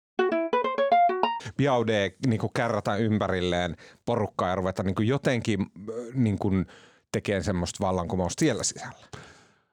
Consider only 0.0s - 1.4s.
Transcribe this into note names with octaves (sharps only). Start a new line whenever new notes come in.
F#4
E4
B4
C5
C#5
F5
F#4
A#5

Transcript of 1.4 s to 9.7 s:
Biaude niin kärrätä ympärilleen porukkaa ja ruveta niin jotenkin niin tekemään semmoista vallankumousta siellä sisällä?